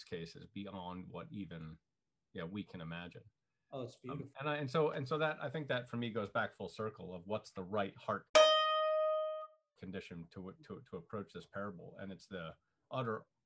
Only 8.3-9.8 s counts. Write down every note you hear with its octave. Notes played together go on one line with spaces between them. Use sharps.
D#5